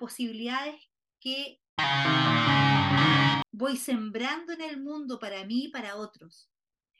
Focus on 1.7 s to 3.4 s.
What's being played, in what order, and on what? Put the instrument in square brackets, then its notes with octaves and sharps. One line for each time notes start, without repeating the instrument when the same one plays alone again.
[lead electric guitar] D#3
C#3
[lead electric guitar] C3 [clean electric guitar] D#3
[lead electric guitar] A#2
[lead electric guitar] G#2 [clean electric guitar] C#3
[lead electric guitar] G2
[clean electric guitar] C#3
[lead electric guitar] A#2
[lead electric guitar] G#2 [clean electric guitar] D#3
[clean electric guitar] C#3